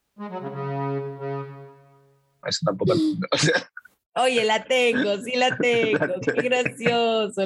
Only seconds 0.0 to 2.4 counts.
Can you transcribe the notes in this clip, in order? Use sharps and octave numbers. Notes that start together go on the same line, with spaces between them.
G#3
F#3
C#3
C#3
C#3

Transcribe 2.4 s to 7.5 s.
eso tampoco. O sea, Oye, la tengo, sí la tengo. Qué gracioso,